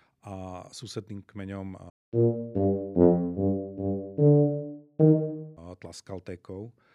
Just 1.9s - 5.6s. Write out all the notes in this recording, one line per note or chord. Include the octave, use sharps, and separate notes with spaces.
A#2
G2
F2
G2
G2
D3
D#3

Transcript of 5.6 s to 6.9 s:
Tlaskaltékov.